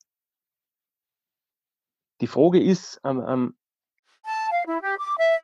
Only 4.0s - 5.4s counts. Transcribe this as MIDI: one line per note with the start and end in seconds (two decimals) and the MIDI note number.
4.24 4.49 81
4.52 4.63 77
4.67 4.80 64
4.81 4.96 67
4.98 5.16 86
5.18 5.34 76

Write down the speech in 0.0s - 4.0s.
die Frage ist, ähm,